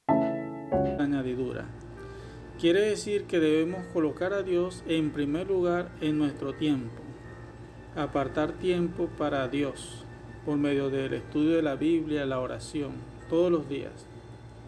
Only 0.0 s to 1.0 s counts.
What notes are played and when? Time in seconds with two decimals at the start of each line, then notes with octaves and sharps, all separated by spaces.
0.09 C#3 E3 A3 C#4 E4 E5 A5
0.72 C#2 C#3 F#3 C#5 F#5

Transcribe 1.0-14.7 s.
añadidura. Quiere decir que debemos colocar a Dios en primer lugar en nuestro tiempo, apartar tiempo para Dios por medio del estudio de la Biblia, la oración, todos los días.